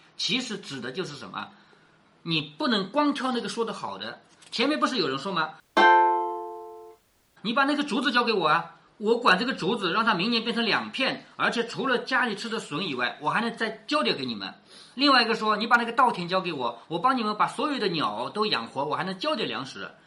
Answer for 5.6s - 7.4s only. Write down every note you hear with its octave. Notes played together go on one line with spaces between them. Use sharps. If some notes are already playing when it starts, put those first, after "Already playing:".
F4 A4 C5 G5